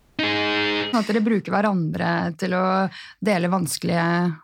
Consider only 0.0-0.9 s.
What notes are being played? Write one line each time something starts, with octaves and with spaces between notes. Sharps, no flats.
D#4 G#4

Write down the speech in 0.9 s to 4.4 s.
sånn at dere bruker hverandre til å dele vanskelige